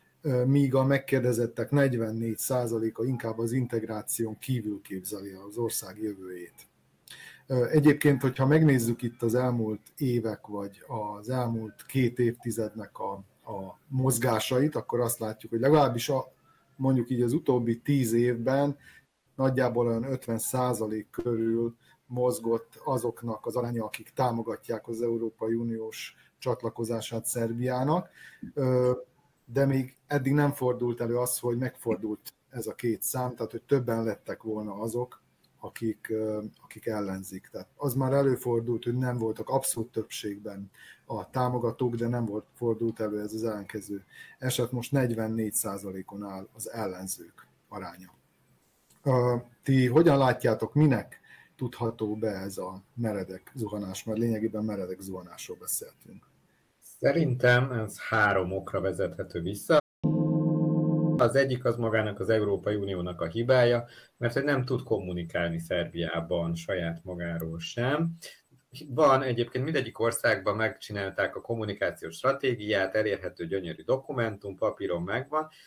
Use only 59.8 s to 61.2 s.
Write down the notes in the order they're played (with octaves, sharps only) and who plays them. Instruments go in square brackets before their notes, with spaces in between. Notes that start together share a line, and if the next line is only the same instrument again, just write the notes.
[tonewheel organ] D#3 F3 A3 C4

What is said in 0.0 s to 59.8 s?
míg a megkérdezettek 44%-a inkább az integráción kívül képzeli az ország jövőjét. Egyébként, hogyha megnézzük itt az elmúlt évek, vagy az elmúlt két évtizednek a, a mozgásait, akkor azt látjuk, hogy legalábbis a, mondjuk így az utóbbi tíz évben nagyjából olyan 50% körül mozgott azoknak az aránya, akik támogatják az Európai Uniós csatlakozását Szerbiának de még eddig nem fordult elő az, hogy megfordult ez a két szám, tehát hogy többen lettek volna azok, akik, akik ellenzik. Tehát az már előfordult, hogy nem voltak abszolút többségben a támogatók, de nem volt fordult elő ez az ellenkező eset. Most 44%-on áll az ellenzők aránya. Ti hogyan látjátok, minek tudható be ez a meredek zuhanás, mert lényegében meredek zuhanásról beszéltünk. Szerintem ez három okra vezethető vissza.